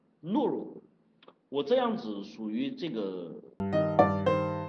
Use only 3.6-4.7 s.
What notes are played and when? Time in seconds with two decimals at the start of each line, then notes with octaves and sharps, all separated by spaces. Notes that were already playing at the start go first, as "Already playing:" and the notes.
Already playing: G2
3.73 D#3 D#5
3.99 G2 D5
4.26 D#3 C5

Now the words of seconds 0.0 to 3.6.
懦弱，我这样子属于这个